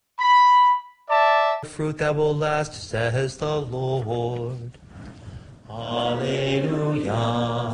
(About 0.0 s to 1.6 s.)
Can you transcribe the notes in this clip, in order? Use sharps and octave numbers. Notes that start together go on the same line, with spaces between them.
B5
D5 E5 A5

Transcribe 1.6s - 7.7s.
fruit that will last, says the Lord. Alleluia.